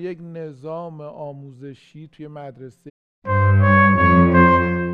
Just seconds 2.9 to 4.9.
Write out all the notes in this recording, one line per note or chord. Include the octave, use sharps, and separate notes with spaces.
G2 C5
C#5
F2 C#5
C5